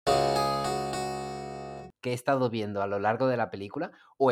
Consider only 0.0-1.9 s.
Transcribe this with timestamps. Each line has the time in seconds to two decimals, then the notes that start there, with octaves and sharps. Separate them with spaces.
0.07 C#2 C#3 G#3 F#4
0.36 G#4
0.65 F#4
0.93 F#4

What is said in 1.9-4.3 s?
que he estado viendo a lo largo de la película, o